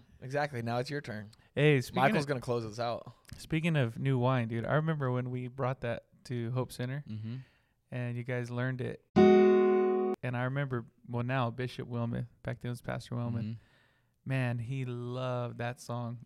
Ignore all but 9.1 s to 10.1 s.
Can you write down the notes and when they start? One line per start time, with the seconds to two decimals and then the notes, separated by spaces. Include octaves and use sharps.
9.16 G#3 B3 F#4